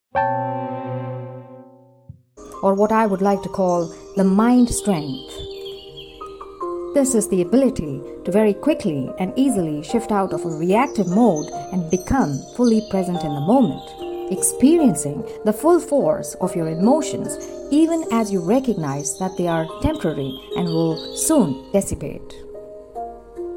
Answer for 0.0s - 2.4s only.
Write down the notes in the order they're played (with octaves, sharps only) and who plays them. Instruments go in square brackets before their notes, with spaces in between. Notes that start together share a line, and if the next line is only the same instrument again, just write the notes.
[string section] B2 C4 [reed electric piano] C#5 G5 A5